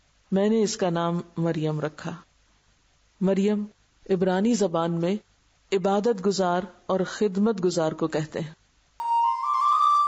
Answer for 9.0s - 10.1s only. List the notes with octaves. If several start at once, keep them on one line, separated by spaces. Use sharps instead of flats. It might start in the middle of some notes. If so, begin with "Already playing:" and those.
Already playing: A#5
C6
D6
C6
D6
D#6
D6